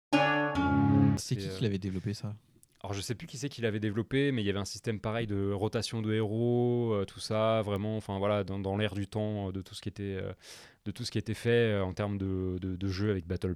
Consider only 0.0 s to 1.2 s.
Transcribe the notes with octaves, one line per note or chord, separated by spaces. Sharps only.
D3 D4 C#5 G#5
F2 G#2 C#3 C#4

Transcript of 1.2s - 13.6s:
C'était- C'est qui euh, qui l'avait développé ça? Alors je sais plus qui c'est qui l'avait développé, mais il y avait un système pareil de rotation de héros, euh, tout ça, vraiment, enfin voilà, dans, dans l'air du temps euh, de tout ce qui était, euh, de tout ce qui était fait euh, en termes de, de, de jeu avec Battle